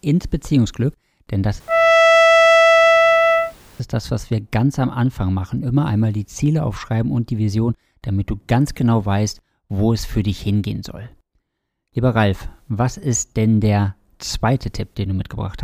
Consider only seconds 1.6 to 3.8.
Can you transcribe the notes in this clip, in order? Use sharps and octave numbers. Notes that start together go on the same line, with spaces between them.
E5